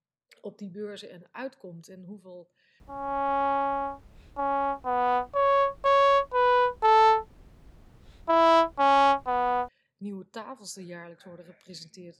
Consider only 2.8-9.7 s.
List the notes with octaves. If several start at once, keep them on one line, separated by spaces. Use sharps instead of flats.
C#4
C#4
B3
C#5
C#5
B4
A4
E4
C#4
B3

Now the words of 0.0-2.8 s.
op die beurzen en uitkomt en hoeveel